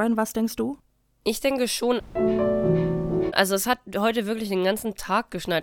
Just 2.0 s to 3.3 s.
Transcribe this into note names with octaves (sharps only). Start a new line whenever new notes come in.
B2 F#3 A3 E5
D5
E2 C3 F#3
A2 F#3 A3